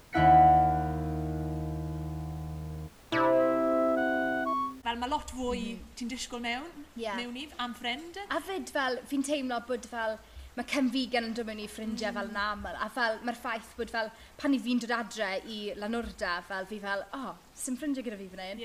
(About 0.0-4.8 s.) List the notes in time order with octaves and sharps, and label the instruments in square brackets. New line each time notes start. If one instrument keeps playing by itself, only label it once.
[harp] D#2 D#3 E4 F#5 B6 C#7
[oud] C3 [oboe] D4 [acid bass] E4
[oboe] E5
F#5
C#6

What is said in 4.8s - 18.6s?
Fel mae lot fwy mm. ti'n disgwyl mewn, yeah. mewn i, am ffrind. A fyd fel, fi'n teimlo bod fel, mae cemfigen yn dod mewn i ffrindiau mm. fel yn aml. A fel, mae'r ffaith bod fel, pan i fi'n dod adre i lanwrda, fel fi fel, o, oh, sy'n ffrindiau gyda fi fan hyn.